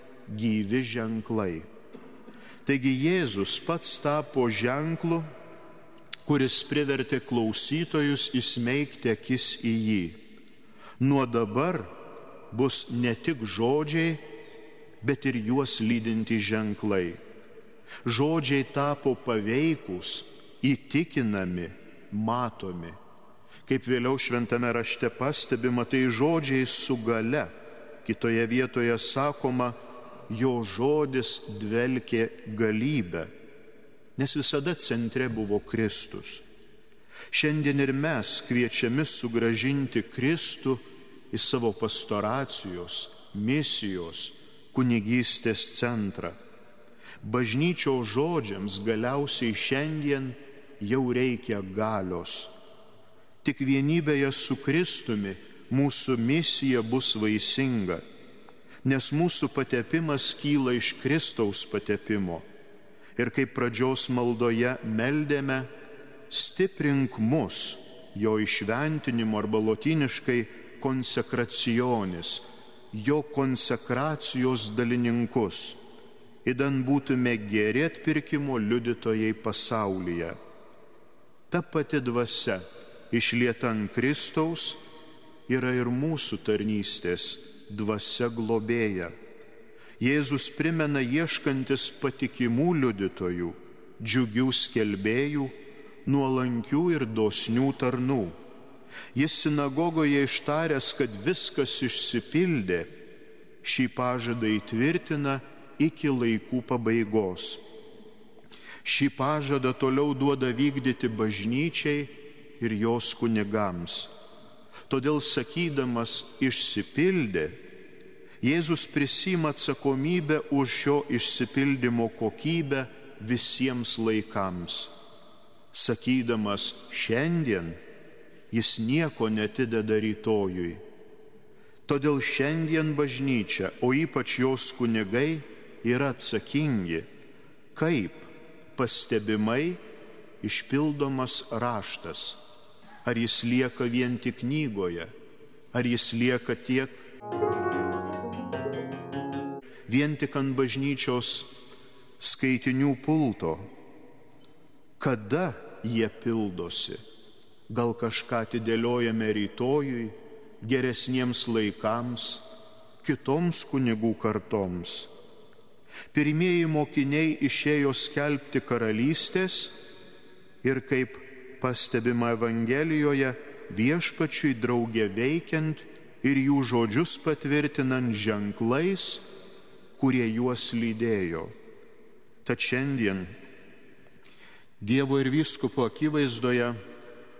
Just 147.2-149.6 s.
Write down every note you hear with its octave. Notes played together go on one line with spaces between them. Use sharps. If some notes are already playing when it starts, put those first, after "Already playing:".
Already playing: A#2 G#3
F#2 F4
G#4
F#4
G#3 F4
F#4
F#2
F4
C#4 F#4
D#4
F#4
A#3
F#3 C4
C3 A#4
G#4
F3 A#4
F2
C#3
C#3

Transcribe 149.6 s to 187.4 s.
vien tik ant bažnyčios skaitinių pulto. Kada jie pildosi? Gal kažką atidėliojame rytojui, geresniems laikams, kitoms kunigų kartoms. Pirmieji mokiniai išėjo skelbti karalystės ir kaip pastebima Evangelijoje, viešpačiui draugė veikiant ir jų žodžius patvirtinant ženklais, kurie juos lydėjo. Tad šiandien Dievo ir vyskupo akivaizdoje